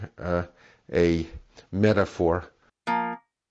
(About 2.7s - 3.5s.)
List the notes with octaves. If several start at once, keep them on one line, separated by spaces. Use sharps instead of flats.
F3 A#3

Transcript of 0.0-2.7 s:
uh, a metaphor